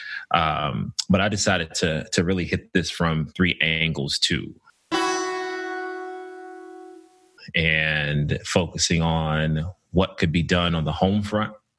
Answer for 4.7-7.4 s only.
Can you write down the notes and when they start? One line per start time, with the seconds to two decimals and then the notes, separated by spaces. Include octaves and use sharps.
4.92 E4 F#4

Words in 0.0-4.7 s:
Um, but I decided to to really hit this from three angles too,